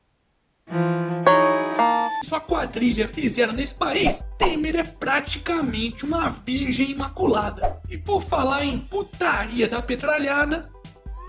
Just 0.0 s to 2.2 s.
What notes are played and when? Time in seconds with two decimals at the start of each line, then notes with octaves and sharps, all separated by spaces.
0.70 E3 F3
1.27 F#3 D#4 E4 G#4 C#5
1.79 A#3 A5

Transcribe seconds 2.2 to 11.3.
sua quadrilha fizeram nesse país, Temer é praticamente uma virgem imaculada. E por falar em putaria da petralhada,